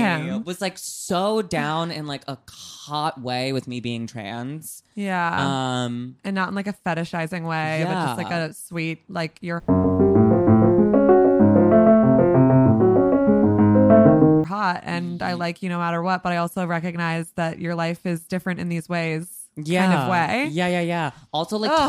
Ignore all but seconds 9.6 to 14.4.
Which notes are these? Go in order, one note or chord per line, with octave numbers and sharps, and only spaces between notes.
F#2
F#2
G3
A2
F3
A2
F3
G#3
C#4
F#4
C#4
G#2
F3
A3
A3
C3
F3
C3
C3
A2
F#3
C#4
C#4
G#3
G#2
G#2
C4
A3
D#3
D#3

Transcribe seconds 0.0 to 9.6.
him. It was like so down in like a hot way with me being trans Yeah. um and not in like a fetishizing way, but just like a sweet, like you're